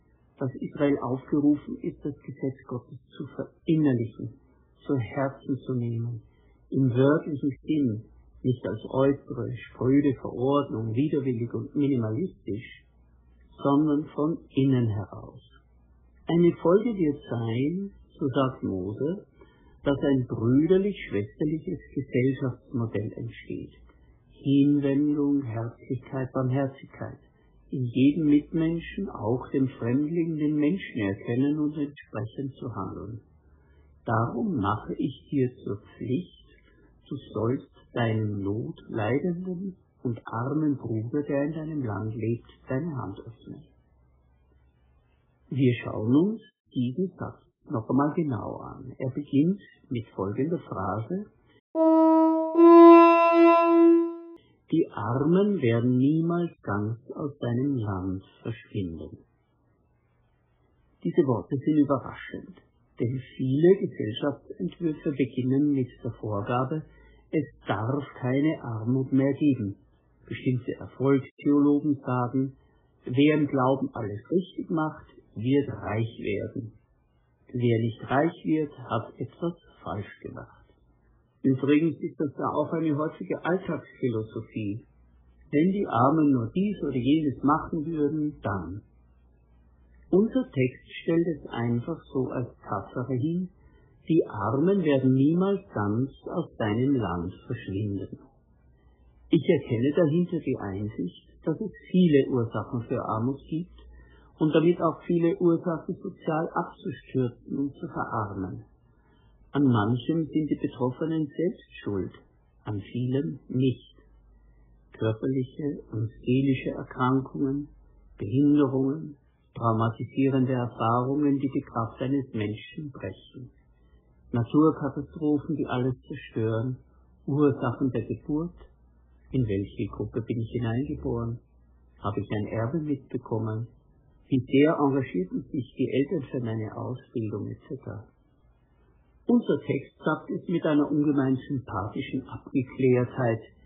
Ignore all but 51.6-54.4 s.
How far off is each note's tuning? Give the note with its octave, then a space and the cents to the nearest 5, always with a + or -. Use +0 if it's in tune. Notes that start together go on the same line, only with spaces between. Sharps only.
E4 -45
E4 +35